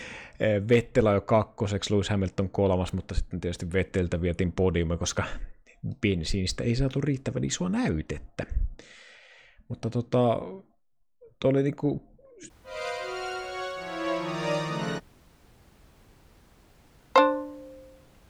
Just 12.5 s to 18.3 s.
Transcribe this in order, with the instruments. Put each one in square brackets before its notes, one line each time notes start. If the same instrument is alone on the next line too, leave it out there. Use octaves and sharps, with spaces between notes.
[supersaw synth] B4 C5 D#5 F5 C7 D7
F#4 F6
C#5 F#5 C#6
F3 E4 C#5
D#3 D5 A#5 D#6
C#3 F3 A3 F#6 A#6
[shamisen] D4 C5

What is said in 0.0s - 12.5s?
eh, Vettelä jo kakkoseksi, Lewis Hamilton kolmas, mutta sitten tietysti Vetteltä vietiin podiumme, koska bensiinistä ei saatu riittävän isoa näytettä. Mutta tota, oli niinku